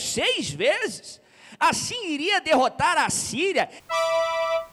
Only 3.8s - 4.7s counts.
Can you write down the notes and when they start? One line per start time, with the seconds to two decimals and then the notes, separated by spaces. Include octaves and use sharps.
3.89 E5 B5 D6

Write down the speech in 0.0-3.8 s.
seis vezes. Assim iria derrotar a Síria